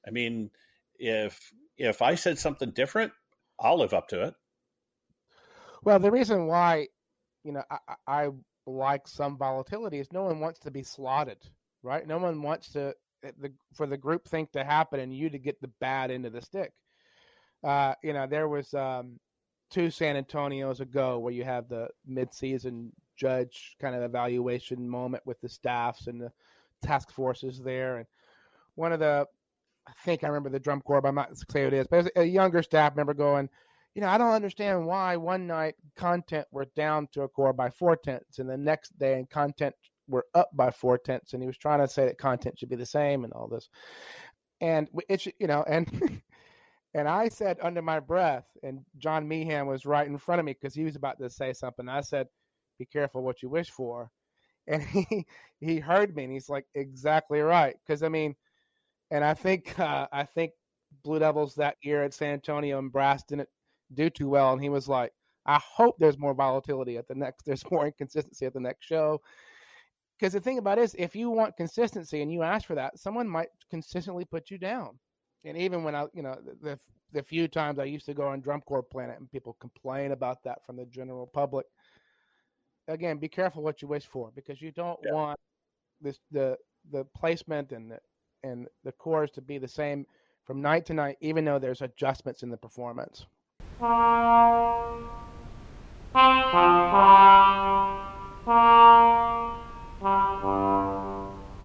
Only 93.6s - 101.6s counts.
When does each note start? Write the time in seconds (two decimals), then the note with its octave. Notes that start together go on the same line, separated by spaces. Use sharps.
93.82 A#3
96.16 C4
96.54 F3
96.93 G3
98.48 A#3
100.03 G3
100.42 G2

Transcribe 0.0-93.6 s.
I mean, if if I said something different, I'll live up to it. Well, the reason why, you know, I, I like some volatility is no one wants to be slotted right? No one wants to eh, the for the group think to happen and you to get the bad end of the stick. Uh, you know, there was um, two San Antonios ago where you have the midseason judge kind of evaluation moment with the staffs and the task forces there, and one of the I think I remember the drum corps, but I'm not say who it is, but it a younger staff member going, you know, I don't understand why one night content were down to a corps by four tenths, and the next day in content were up by four tenths, and he was trying to say that content should be the same and all this. And it's you know, and and I said under my breath, and John Meehan was right in front of me because he was about to say something. I said, "Be careful what you wish for," and he he heard me, and he's like, "Exactly right." Because I mean, and I think uh, I think Blue Devils that year at San Antonio and Brass didn't do too well, and he was like, I hope there's more volatility at the next. There's more inconsistency at the next show. Because the thing about it is, if you want consistency and you ask for that, someone might consistently put you down. And even when I, you know, the the few times I used to go on Drum Corps Planet and people complain about that from the general public, again, be careful what you wish for because you don't yeah. want this the the placement and the, and the corps to be the same from night to night, even though there's adjustments in the performance.